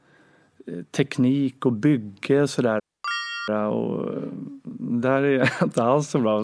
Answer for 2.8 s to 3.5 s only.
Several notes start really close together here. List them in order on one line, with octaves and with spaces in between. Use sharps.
D6 F6 A#6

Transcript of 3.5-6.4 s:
Och där är jag inte alls så bra.